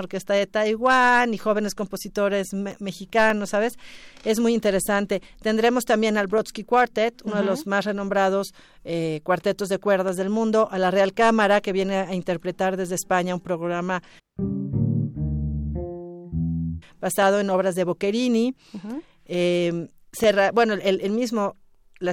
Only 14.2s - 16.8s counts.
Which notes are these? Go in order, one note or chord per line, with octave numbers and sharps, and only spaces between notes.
C#3 G3
A2 D3 F#3 A#3
D2 D3 D#3
F3
E2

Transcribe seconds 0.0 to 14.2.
orquesta de Taiwán y jóvenes compositores mexicanos, ¿sabes? Es muy interesante. Tendremos también al Brodsky Quartet, uno de los más renombrados eh, cuartetos de cuerdas del mundo, a la Real Cámara, que viene a interpretar desde España un programa